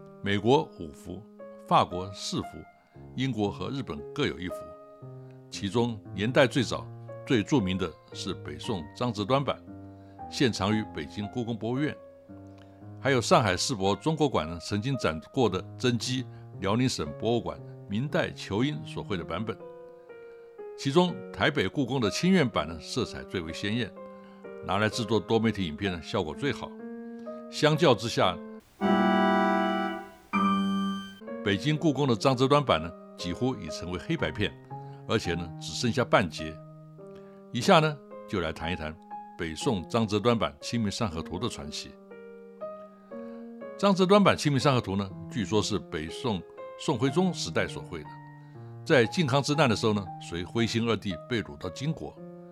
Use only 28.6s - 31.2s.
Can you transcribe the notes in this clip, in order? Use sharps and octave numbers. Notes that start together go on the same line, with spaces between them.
G2 A#2 E4 G4 F#5
G2 D6 G6 D7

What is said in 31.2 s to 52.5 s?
北京故宫的张择端版呢几乎已成为黑白片。而且呢，只剩下半截。以下呢，就来谈一谈北宋张择端版《清明上河图》的传奇。张择端版《清明上河图》呢，据说是北宋宋徽宗时代所绘的。在靖康之难的时候呢，随徽钦二帝被掳到金国，